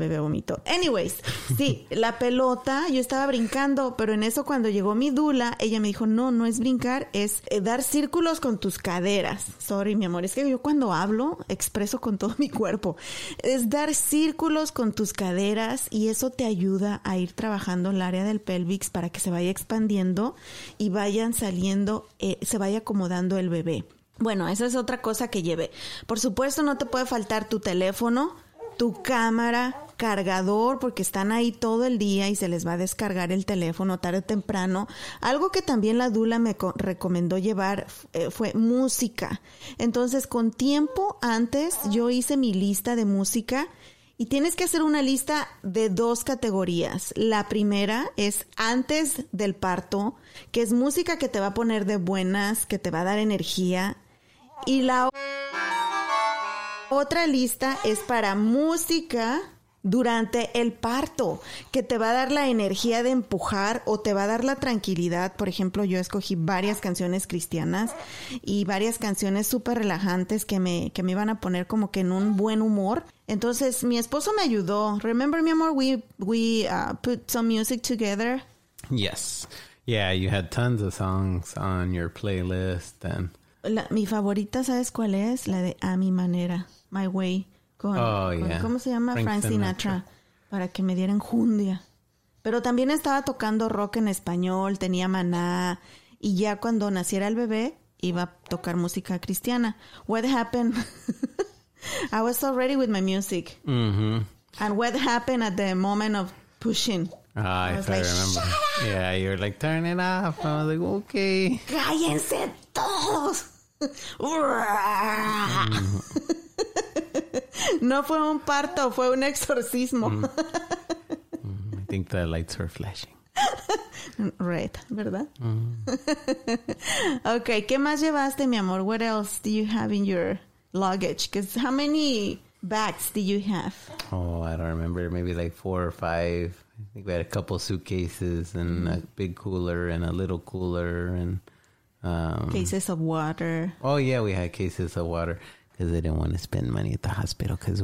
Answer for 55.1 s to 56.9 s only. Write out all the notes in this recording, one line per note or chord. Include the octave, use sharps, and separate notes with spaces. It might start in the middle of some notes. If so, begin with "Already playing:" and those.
C#4
F3 G3 E4
A#5
E4 G4
D4 E5 C#6
G#3